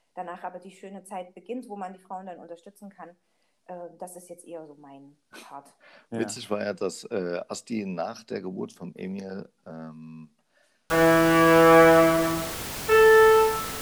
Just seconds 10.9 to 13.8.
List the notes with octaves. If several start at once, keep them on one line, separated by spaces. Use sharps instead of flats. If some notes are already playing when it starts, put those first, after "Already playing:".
E3
A4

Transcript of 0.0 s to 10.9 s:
danach aber die schöne Zeit beginnt, wo man die Frauen dann unterstützen kann. Äh, das ist jetzt eher so mein Part. Ja. Witzig war ja, dass äh, Asti nach der Geburt von Emil ähm,